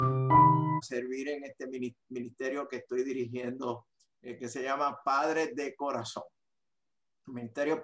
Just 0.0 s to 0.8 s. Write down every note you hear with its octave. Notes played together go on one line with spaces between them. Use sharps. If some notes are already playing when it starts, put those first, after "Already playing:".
Already playing: C3 D6
D#3 B5